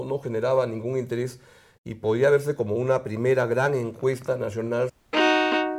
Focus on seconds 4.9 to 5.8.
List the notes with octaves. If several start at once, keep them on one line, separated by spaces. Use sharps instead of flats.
D#4 F#4